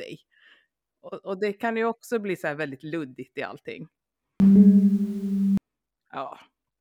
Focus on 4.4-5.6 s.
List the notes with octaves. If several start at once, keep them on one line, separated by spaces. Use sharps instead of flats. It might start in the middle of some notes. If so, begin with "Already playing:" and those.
Already playing: G3
G#3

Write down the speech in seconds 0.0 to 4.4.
dig. Och, och det kan ju också bli så här väldigt luddigt i allting.